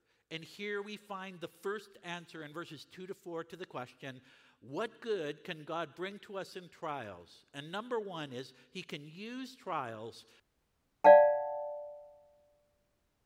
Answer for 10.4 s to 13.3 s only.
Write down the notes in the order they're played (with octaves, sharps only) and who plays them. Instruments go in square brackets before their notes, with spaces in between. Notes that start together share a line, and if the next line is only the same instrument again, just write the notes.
[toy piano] D5 F5 F#5 A5